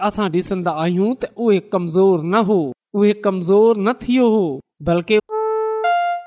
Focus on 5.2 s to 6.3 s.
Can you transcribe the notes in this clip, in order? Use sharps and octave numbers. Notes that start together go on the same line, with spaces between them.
A4
F5